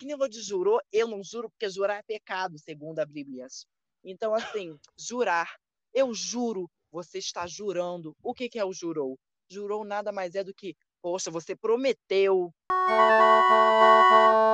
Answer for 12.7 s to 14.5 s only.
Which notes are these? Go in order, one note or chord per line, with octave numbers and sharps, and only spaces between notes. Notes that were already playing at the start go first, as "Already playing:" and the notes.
Already playing: F#4
A3 C#6
B5
A5
F#4 B5
A3
F#4
A3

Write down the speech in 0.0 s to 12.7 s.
Que negócio de jurou? Eu não juro, porque jurar é pecado, segundo a Bíblia. Então, assim, jurar. Eu juro, você está jurando. O que, que é o jurou? Jurou nada mais é do que, poxa, você prometeu.